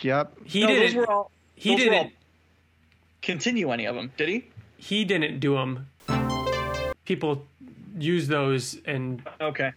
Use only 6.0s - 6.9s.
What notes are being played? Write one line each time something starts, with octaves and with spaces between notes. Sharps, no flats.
D2 C3 A3 C4 E6
C6
C5
D5
C5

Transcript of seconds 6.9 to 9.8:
People use those, and Okay.